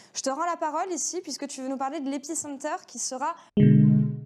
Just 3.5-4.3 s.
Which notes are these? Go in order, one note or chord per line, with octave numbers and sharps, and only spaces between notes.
B2 D3 G#3